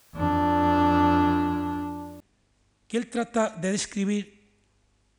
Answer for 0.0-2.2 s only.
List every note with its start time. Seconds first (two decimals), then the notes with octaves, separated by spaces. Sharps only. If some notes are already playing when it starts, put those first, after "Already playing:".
0.15 F2 D4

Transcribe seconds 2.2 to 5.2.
que él trata de describir